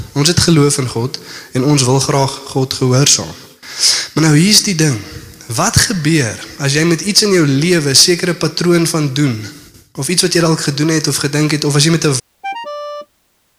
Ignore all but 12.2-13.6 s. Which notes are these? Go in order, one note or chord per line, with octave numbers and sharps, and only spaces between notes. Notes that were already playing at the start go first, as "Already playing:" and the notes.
G5
A#5
D5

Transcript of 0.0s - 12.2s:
ons het geloof in God en ons wil graag God gehoorsaam. Maar nou hier's die ding. Wat gebeur as jy met iets in jou lewe sekere patroon van doen of iets wat jy dalk gedoen het of gedink het of as jy met 'n